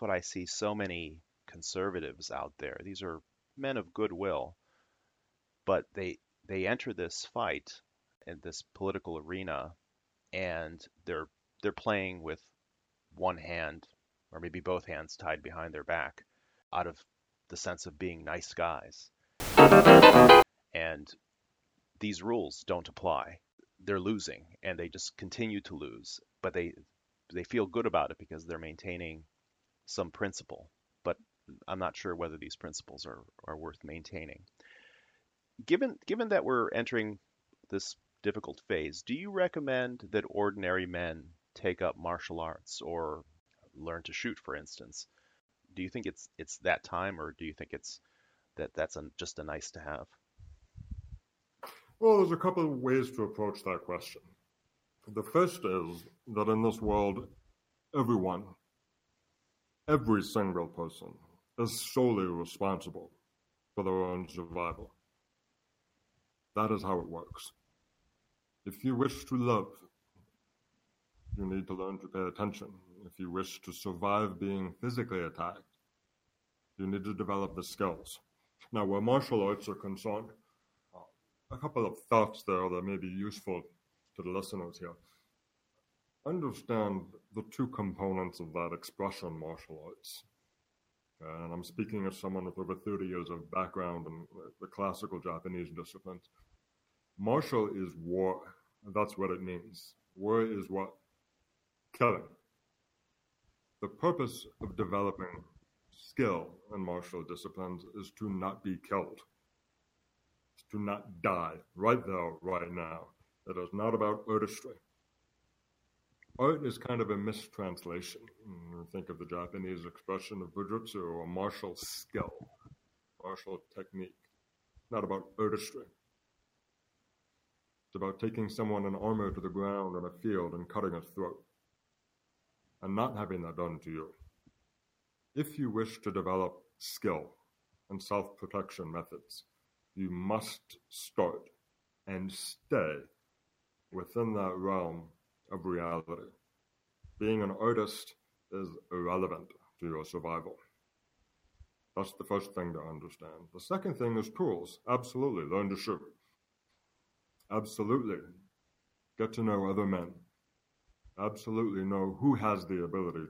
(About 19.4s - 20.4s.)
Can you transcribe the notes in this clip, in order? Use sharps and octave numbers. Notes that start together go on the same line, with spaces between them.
C#3 A#3 D#4 F#4 A4
D#2 G3
E3 G3 A#3 C4
D#4 B4 C5 A5
D#2 B2
F4 G#4 B4 G5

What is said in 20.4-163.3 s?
And these rules don't apply. They're losing and they just continue to lose, but they they feel good about it because they're maintaining some principle. But I'm not sure whether these principles are, are worth maintaining. Given given that we're entering this difficult phase, do you recommend that ordinary men take up martial arts or learn to shoot, for instance? Do you think it's it's that time, or do you think it's that that's a, just a nice to have? Well, there's a couple of ways to approach that question. The first is that in this world, everyone, every single person, is solely responsible for their own survival. That is how it works. If you wish to love, you need to learn to pay attention. If you wish to survive being physically attacked, you need to develop the skills. Now, where martial arts are concerned, a couple of thoughts there that may be useful to the listeners here. Understand the two components of that expression, martial arts. And I'm speaking as someone with over 30 years of background in the classical Japanese disciplines. Martial is war. That's what it means. War is what? Killing. The purpose of developing skill in martial disciplines is to not be killed, to not die right there, right now. It is not about artistry. Art is kind of a mistranslation. Think of the Japanese expression of bujutsu or martial skill, martial technique. Not about artistry. It's about taking someone in armor to the ground in a field and cutting its throat, and not having that done to you. If you wish to develop skill and self protection methods, you must start and stay within that realm of reality. Being an artist is irrelevant to your survival. That's the first thing to understand. The second thing is tools. Absolutely, learn to shoot. Absolutely. Get to know other men. Absolutely know who has the ability